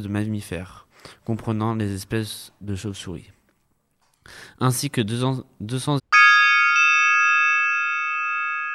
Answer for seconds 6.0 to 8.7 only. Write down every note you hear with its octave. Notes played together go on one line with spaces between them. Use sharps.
D#6 F6 G#6 C#7 D#7
E7